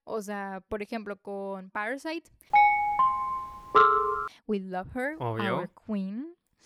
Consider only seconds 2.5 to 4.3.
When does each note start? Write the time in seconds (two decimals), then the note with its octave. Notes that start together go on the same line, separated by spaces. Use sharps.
2.53 G#5 C#7
2.99 C6
3.75 G#4 A4 C6 D6 E6 F6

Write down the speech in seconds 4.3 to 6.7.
We Love Her, Our Queen.